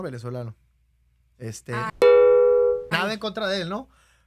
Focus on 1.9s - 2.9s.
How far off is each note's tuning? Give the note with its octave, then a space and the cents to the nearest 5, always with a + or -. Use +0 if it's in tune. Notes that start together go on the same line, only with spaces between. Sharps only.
G#4 -15 B4 -15